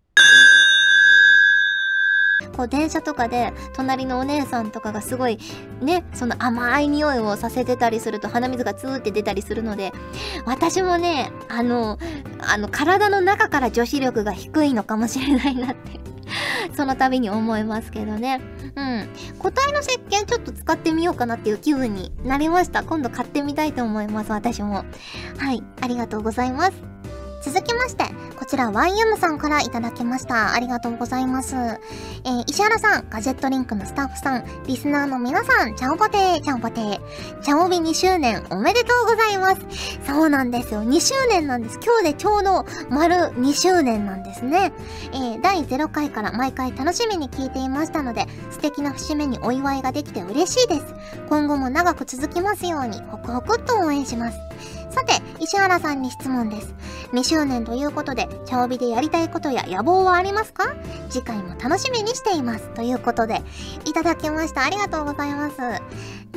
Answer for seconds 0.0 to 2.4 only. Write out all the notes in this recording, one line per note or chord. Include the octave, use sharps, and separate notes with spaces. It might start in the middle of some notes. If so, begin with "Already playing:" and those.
G6 G#6